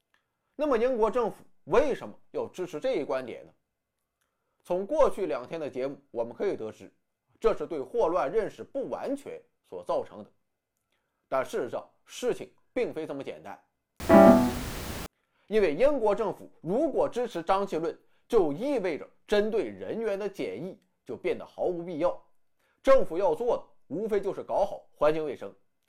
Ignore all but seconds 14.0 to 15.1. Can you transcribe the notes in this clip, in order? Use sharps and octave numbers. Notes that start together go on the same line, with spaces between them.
G3 C#4 E4
B2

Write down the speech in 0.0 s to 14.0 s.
那么，英国政府为什么要支持这一观点呢？从过去两天的节目，我们可以得知。这是对霍乱认识不完全所造成的，但事实上事情并非这么简单，